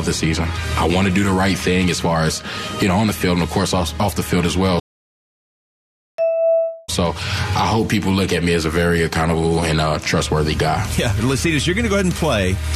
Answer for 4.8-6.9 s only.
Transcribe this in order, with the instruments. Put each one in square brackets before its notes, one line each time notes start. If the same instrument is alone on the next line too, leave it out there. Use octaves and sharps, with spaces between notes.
[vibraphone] E5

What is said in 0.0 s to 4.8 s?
this season. I want to do the right thing as far as, you know, on the field and, of course, off, off the field as well.